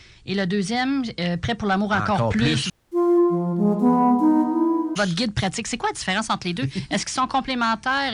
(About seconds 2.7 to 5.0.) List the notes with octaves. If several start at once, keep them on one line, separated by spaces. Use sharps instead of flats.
F4
F3
G#3
B3
D#4
E4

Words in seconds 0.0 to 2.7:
Et le deuxième, euh, Prêt pour l'amour encore, Encore plus, plus.